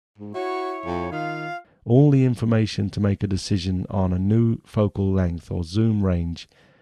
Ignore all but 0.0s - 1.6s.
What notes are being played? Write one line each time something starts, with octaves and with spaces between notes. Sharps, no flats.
G#2
E4 F#4 C#5
F2
D#3 F4 F5